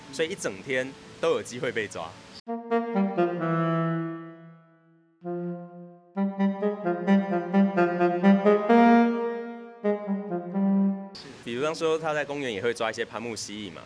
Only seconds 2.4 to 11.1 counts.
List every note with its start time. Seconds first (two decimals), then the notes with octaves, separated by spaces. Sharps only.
2.48 A#3
2.71 A#3
2.95 G3
3.17 F3
3.40 E3
5.24 F3
6.16 G3
6.39 G3
6.62 G#3
6.85 F3
7.07 G3
7.31 F3
7.53 G3
7.77 F3
8.00 F3
8.23 G3
8.46 G#3
8.69 A#3
9.84 G#3
10.06 G3
10.30 F3
10.53 G3